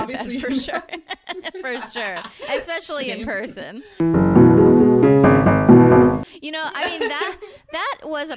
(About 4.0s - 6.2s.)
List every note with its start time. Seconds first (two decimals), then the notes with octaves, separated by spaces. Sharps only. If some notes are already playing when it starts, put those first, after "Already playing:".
Already playing: E3
4.14 F#1
4.35 B2 E3
4.57 G#3
4.80 G#3
5.03 C#3
5.24 G#1
5.46 G#1
5.69 B2 E3
5.91 G#1